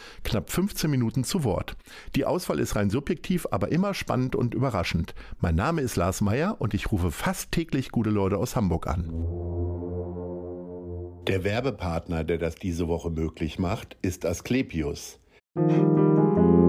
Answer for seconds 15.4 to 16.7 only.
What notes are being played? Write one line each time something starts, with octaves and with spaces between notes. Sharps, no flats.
D#3 F3
G3
G3
G#3
F2 G#3